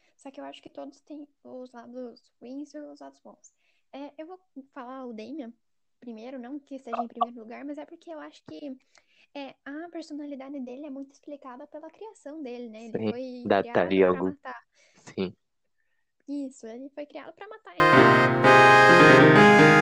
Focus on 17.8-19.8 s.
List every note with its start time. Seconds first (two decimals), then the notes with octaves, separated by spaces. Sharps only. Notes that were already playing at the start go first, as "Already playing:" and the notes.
Already playing: D#3 F4 C5 D#5
17.93 C3
17.97 A#2
18.44 C3 G#4 C5 D#5 G#5
18.89 F3
19.00 D#3
19.09 C3
19.20 D#3
19.35 G#3 G#4 F5 G#5
19.59 D#3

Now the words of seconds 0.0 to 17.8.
Só que eu acho que todos têm os lados ruins e os lados bons. É, eu vou falar o Damian primeiro, não que seja em primeiro lugar, mas é porque eu acho que é, a personalidade dele é muito explicada pela criação dele, né? Ele Sim, foi da criado pra matar. Sim, Isso, ele foi criado pra matar.